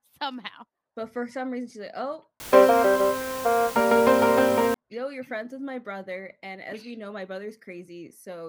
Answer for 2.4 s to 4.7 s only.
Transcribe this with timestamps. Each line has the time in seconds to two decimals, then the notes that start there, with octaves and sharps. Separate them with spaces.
2.53 G3 C4 C5
2.69 A#3
2.84 G3
2.99 G3
3.45 A#3
3.76 G3 A#3 A#4
3.91 A#3 A#4
4.07 C4 C5
4.22 A#3 A#4
4.37 C4 C5
4.57 A#3 A#4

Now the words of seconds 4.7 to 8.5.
you know, you're friends with my brother, and as we know, my brother's crazy, so